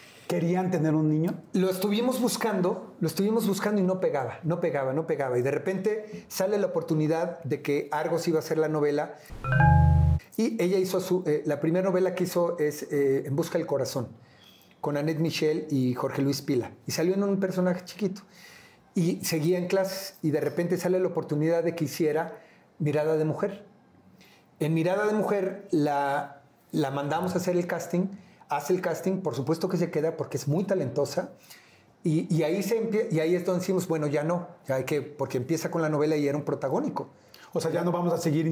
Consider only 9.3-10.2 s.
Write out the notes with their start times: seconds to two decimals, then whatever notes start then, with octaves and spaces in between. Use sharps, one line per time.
9.44 C3
9.52 D#3
9.60 E2